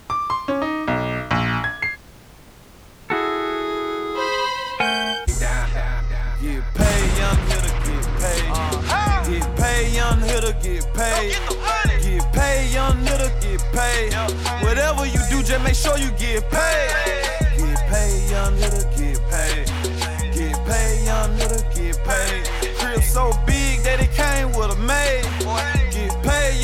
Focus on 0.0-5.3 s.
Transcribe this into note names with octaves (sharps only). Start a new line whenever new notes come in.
D6
C6
C#4
D#4
B1
A#1
G#6
C7
E4 F#4 G#4 A4
C5 B5
A3 A#4 F#5 G#5 G6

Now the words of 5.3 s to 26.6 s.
down. Get paid, young hitter, get paid. Uh-huh. Get paid, young hitter, get paid. Get paid, young hitter, get paid. Whatever you do, just make sure you get paid. Get paid, young hitter, get paid. So big that it came with a maid. Get paid,